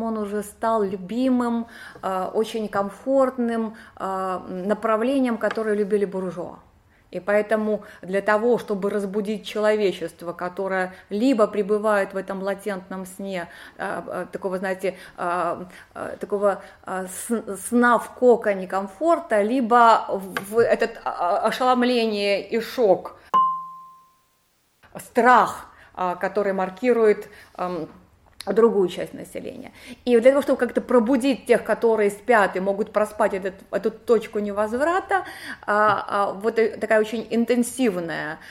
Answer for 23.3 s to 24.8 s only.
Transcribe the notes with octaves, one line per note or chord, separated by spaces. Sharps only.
C6